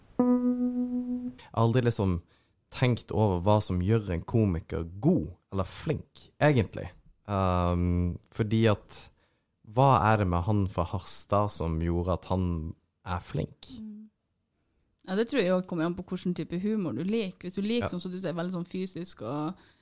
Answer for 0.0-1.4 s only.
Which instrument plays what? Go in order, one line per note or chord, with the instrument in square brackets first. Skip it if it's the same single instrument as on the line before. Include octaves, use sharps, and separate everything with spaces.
[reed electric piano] B3